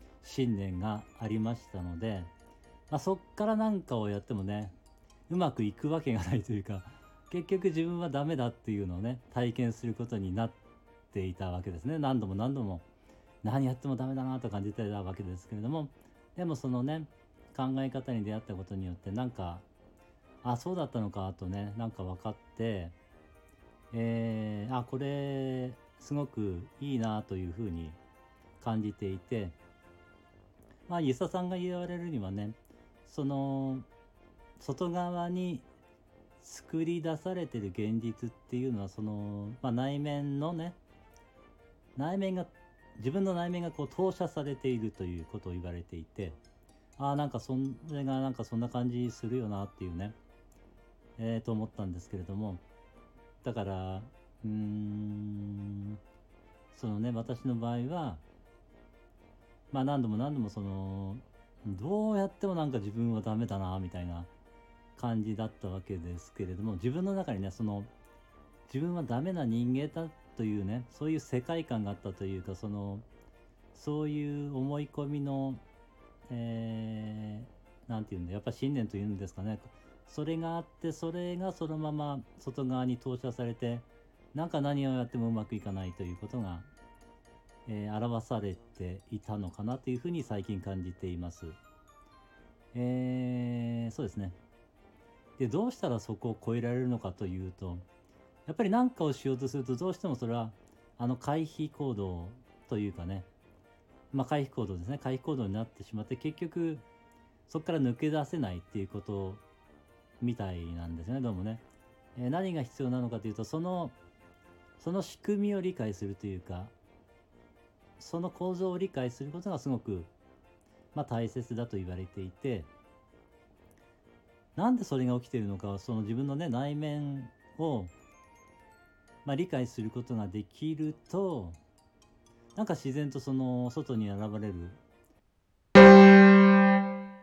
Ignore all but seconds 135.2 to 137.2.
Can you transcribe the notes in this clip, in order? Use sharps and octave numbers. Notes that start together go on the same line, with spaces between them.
G3 C5